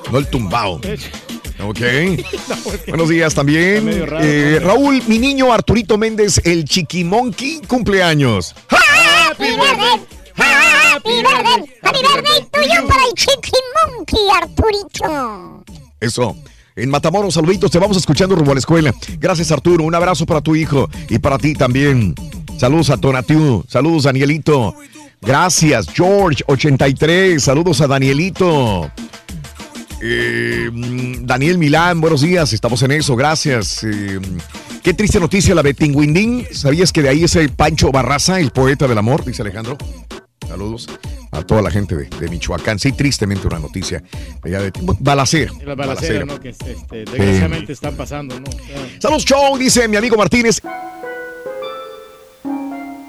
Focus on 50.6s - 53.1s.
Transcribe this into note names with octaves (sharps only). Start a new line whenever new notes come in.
E4 F#5 C6
B4
G#4 C5
A4 D6
C#4 D#4 G5
F5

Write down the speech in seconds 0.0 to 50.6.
No el tumbao. Ok. Buenos días también. raro, Eh, ¿no? Raúl, mi niño Arturito Méndez, el Chiquimonqui, cumpleaños. Happy birthday. Happy birthday. Happy birthday tuyo para el Chiqui Monkey, Arturito. Eso. En Matamoros, saluditos, te vamos escuchando rumbo a la escuela. Gracias, Arturo. Un abrazo para tu hijo y para ti también. Saludos a Tonatiu. Saludos, Danielito. Gracias, George83. Saludos a Danielito. Eh, mm, Daniel Milán, buenos días. Estamos en eso, gracias. Eh, qué triste noticia la de Tinguindín. ¿Sabías que de ahí es el Pancho Barraza, el poeta del amor? Dice Alejandro. Saludos a toda la gente de, de Michoacán. Sí, tristemente una noticia. de allá de Balacera. La balacera. balacera, ¿no? Que este, desgraciadamente están pasando, ¿no? Saludos, Show, dice mi amigo Martínez.